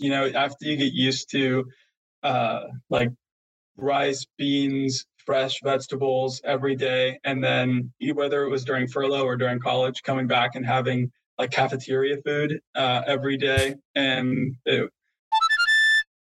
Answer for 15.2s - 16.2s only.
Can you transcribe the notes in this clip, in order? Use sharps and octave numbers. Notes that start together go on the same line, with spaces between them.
A5
E6
A6
F6
A6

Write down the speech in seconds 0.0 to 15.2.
You know, after you get used to uh, like rice, beans, fresh vegetables every day, and then whether it was during furlough or during college, coming back and having like cafeteria food uh, every day, and it,